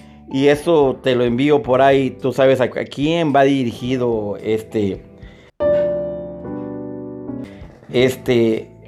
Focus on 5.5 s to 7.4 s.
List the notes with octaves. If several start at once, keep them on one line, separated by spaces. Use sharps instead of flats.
D2 C3 F3 D5
B2 G3 B3 D4 F#4
B2 G#3 C#4